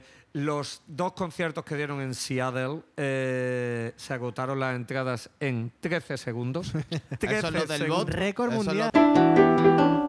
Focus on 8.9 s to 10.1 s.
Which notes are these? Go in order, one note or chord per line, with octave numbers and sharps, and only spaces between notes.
D4 E4
E3 F#4
B3 G4
E3
G4
C#4 D4